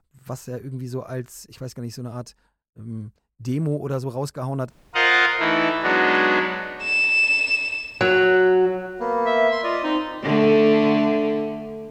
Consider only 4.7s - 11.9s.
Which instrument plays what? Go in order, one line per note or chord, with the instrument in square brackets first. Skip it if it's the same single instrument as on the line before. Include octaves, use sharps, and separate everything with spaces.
[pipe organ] F4 A#4 C5 D#5 F5 F#5
E3 A3 D#4 E4
F#3 G#3 B3 D4 D#4
[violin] E7
[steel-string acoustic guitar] F#3
[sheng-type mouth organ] A#3 B3
[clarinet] E5
[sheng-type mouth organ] C6
[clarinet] F4 [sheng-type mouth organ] D5 D#5
[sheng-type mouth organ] C4 [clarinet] D#4
[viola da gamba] D3 A3